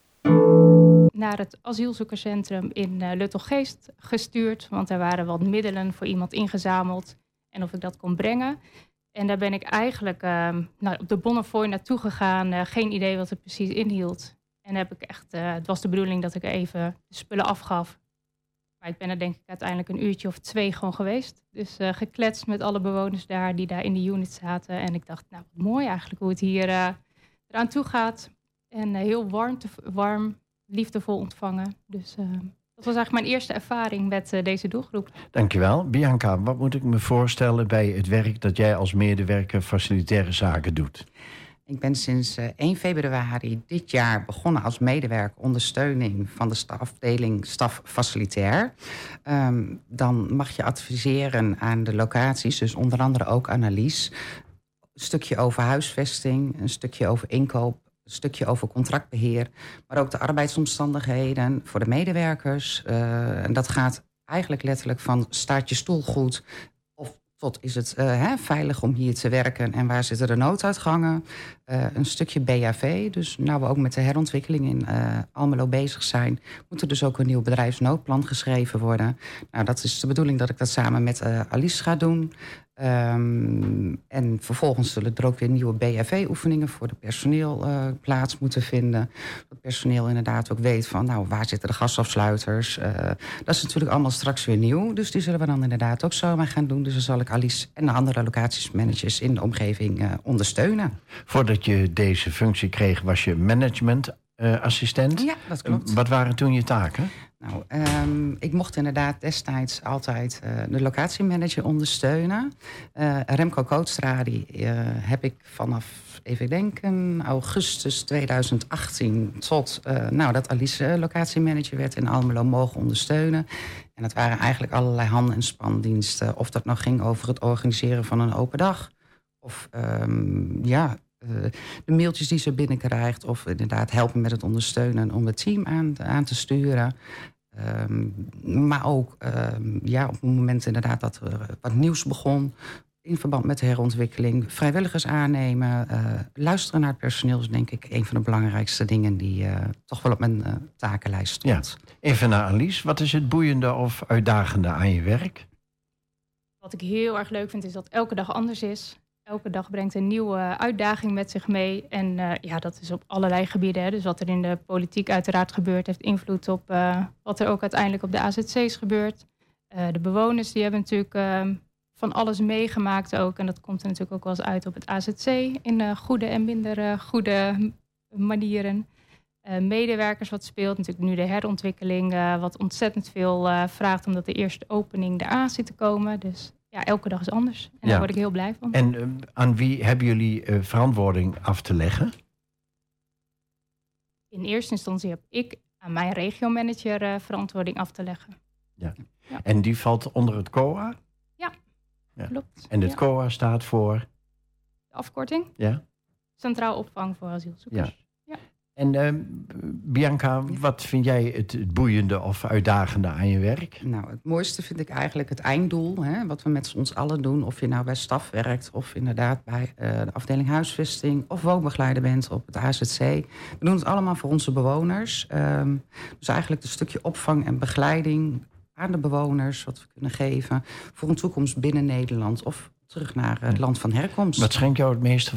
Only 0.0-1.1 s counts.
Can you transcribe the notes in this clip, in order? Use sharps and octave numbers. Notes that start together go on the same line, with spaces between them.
E3 A3 D4